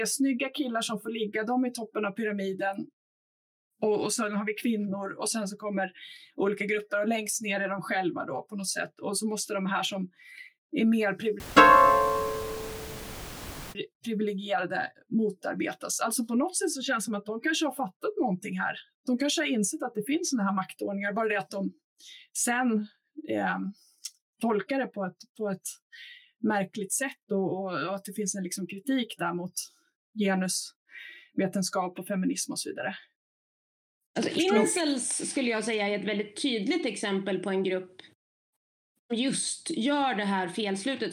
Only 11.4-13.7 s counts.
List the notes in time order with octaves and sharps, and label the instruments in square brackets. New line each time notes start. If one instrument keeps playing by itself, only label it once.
[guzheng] A4 C5 C#5 E5 F5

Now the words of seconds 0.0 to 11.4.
är snygga killar som får ligga, de är i toppen av pyramiden och, och sen har vi kvinnor och sen så kommer olika grupper och längst ner är de själva då på något sätt och så måste de här som är mer